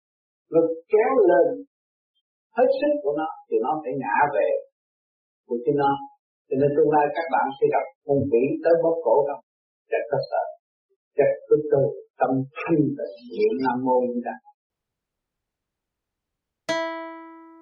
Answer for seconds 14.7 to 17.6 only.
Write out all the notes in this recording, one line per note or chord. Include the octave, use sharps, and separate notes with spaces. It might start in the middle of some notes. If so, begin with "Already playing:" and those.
E4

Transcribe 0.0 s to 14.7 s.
nó kéo lên. Hết sức của nó thì nó phải ngã về của chính nó cho nên tương lai các bạn sẽ gặp con quỷ tới bóp cổ không chắc có sợ. Chắc cứ tu tâm thanh tịnh niệm nam mô như đà.